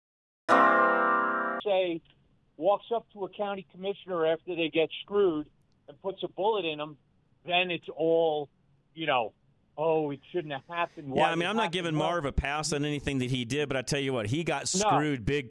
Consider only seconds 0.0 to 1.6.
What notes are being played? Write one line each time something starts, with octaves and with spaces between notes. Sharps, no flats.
E3 G3 A#3 C4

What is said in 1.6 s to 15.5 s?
say, walks up to a county commissioner after they get screwed and puts a bullet in them, then it's all, you know, oh, it shouldn't have happened. Why Yeah, I mean, I'm not giving Marv a pass on anything that he did, but I tell you what, he got screwed big